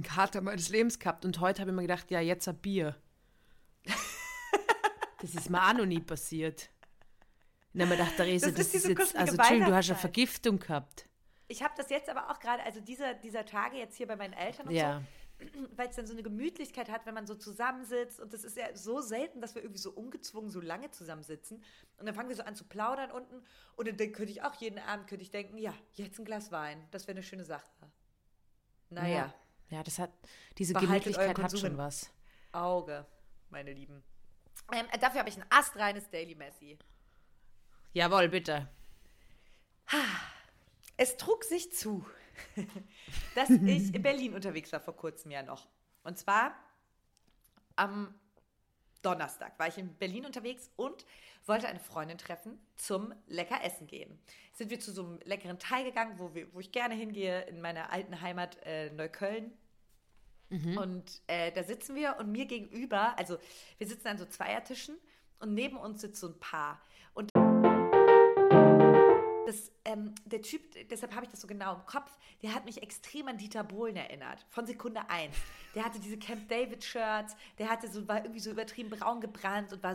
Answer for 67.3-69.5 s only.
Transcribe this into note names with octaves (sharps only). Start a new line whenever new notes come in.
F3 A3 C4 F4
F4 A4
G4 A#4
G4 A#4
G4
D3 F3 A3 D#4 G4
G4
G4 A#4
G4 A#4
F4 A4